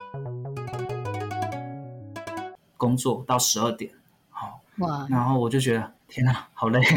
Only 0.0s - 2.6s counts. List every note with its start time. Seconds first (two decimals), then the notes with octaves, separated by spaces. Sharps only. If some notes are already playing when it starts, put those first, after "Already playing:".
Already playing: B4
0.14 C#3
0.26 B2
0.45 C#3
0.57 B2 G#4
0.67 F#4
0.73 B2 G#4
0.79 F#4
0.89 B2 G#4
1.05 G#2 B4
1.14 F#4
1.20 G#4
1.31 F#4
1.42 E4
1.52 B2 C#4
1.74 C#3
1.84 B2
2.01 G#2
2.16 E4
2.27 E4
2.37 F#4